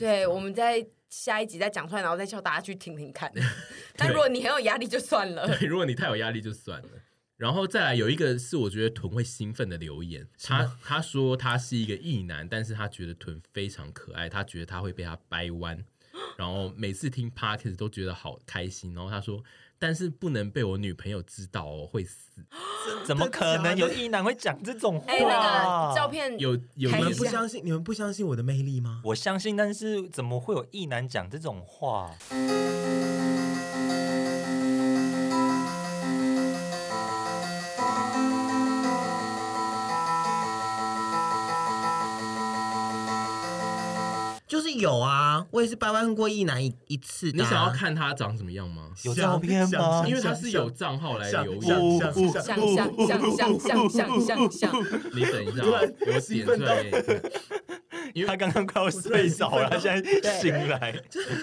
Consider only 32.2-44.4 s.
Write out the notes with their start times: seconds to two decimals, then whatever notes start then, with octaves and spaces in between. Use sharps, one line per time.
32.31 C3
32.48 F3 G#4
32.66 F3
32.84 C3
33.02 F3
33.19 C3
33.37 F3
33.54 F3
33.73 C3
33.89 F3 F4
34.08 C3
34.26 F3
34.43 C3
34.61 C3
34.78 C3
34.96 F3
35.13 C3
35.30 C3 E4
35.49 F3
35.67 F3
35.84 F3
36.02 C3
36.19 C3
36.36 F3
36.54 F3
36.72 F3 F4
36.90 A2
37.08 A2
37.26 F3
37.42 F3 F4
37.60 F3
37.78 A2 B3
37.87 A3
37.96 A2 B3
38.13 A2 C4
38.30 A2
38.48 A2 C4
38.66 A2
38.83 F3 B3
39.02 A2
39.19 A2
39.37 A2
39.55 A2
39.72 A2
39.89 E3
40.06 E3
40.24 E3 A3
40.42 A2
40.60 A2
40.78 A2
40.96 A2
41.12 E3
41.31 A2
41.48 E3
41.66 A2
41.83 E3
42.00 A2
42.19 A2
42.36 A2
42.54 A2
42.72 A2
42.90 A2
43.07 A2 A3
43.24 A2
43.43 F3
43.60 A2
43.78 F3
43.95 A2
44.13 A2